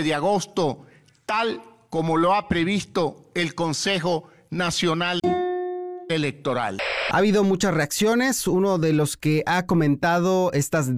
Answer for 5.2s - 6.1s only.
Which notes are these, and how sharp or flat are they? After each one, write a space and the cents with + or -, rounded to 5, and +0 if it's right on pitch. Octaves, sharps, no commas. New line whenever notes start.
F#4 -45